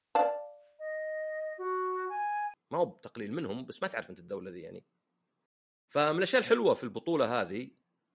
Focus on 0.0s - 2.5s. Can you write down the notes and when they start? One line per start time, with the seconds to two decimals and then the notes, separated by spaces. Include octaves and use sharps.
0.15 D5 F5 A5
0.79 D#5
1.58 F#4
2.09 G#5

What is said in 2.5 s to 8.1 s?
ما هو بتقليل منهم بس ما تعرف أنت الدولة ذي يعني. فمن الأشياء الحلوة في البطولة هذه